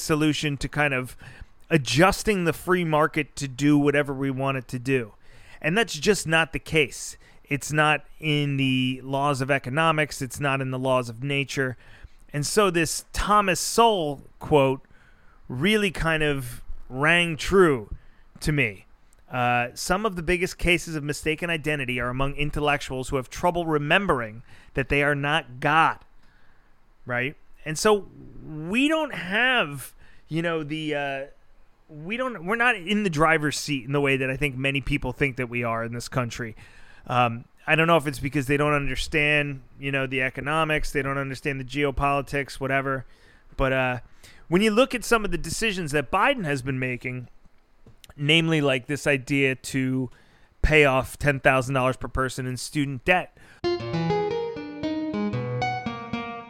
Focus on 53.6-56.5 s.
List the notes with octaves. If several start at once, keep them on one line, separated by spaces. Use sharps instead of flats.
F4
A#2
E3
G#4
A#4
D4
D#4
G#3
B2
F#5
A#3
A#3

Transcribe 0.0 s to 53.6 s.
solution to kind of adjusting the free market to do whatever we want it to do. And that's just not the case. It's not in the laws of economics, it's not in the laws of nature. And so this Thomas Sowell quote really kind of rang true to me. Uh, some of the biggest cases of mistaken identity are among intellectuals who have trouble remembering that they are not God. Right? And so we don't have, you know, the. Uh, we don't we're not in the driver's seat in the way that I think many people think that we are in this country. Um, I don't know if it's because they don't understand, you know, the economics, they don't understand the geopolitics, whatever. But uh, when you look at some of the decisions that Biden has been making, namely like this idea to pay off $10,000 per person in student debt.